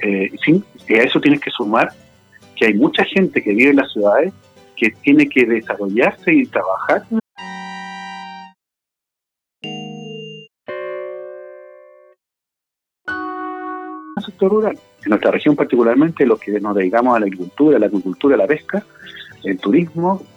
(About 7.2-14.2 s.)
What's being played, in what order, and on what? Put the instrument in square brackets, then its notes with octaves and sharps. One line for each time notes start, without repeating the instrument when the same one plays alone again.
[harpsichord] F#2 F#3 A3 [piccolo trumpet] G5 [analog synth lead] A#5 [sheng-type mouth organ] B5
[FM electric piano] D#3 G#3 [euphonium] A#3 [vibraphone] G#4 F#5 [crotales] F7
[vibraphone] A4 A#4
[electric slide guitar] F#4 C5 D5
[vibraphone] D#4 C#6 [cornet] F#4 [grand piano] F#6